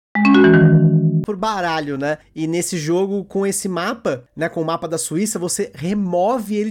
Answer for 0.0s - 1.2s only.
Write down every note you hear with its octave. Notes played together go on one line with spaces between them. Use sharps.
G#3
C#4
F#4
E3
D#3